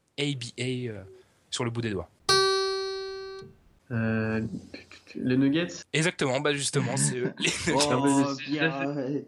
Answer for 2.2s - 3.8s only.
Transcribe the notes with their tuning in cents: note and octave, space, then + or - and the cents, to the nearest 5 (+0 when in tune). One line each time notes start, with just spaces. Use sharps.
G4 -30